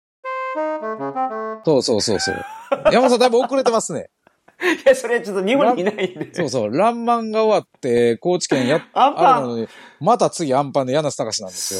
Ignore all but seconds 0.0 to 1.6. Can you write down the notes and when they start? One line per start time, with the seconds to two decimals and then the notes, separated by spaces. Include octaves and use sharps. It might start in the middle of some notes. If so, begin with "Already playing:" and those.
0.25 C5
0.56 D#4
0.81 A3
0.98 C#3
1.15 C4
1.30 A3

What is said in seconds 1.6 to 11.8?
そうそうそうそう。山さんだいぶ遅れてますね。いや、それちょっと日本にいないんで。そうそう。ランマンが終わって、高知県やっ、アンパンのに、また次アンパンで柳瀬隆なんですよ。